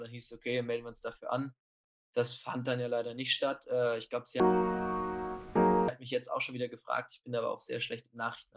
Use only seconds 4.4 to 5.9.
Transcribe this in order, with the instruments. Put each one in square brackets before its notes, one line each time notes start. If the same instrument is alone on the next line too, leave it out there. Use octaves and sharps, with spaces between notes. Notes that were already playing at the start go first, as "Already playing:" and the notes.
Already playing: [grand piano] F#3 A#3 D#4 F#4
F#3 A#3 D#4 G#4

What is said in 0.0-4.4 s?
dann hieß es, okay, melden wir uns dafür an. das fand dann ja leider nicht statt. Äh, ich glaube, sie